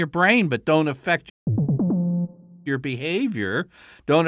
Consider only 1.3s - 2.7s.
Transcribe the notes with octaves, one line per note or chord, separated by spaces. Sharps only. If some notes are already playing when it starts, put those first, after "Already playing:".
G#2
C#3
C3
F3
F3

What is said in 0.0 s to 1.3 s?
your brain but don't affect